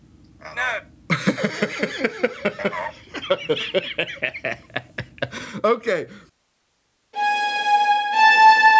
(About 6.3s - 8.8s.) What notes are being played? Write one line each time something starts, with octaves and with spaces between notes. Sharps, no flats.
G#5
A5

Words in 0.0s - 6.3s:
No. okay.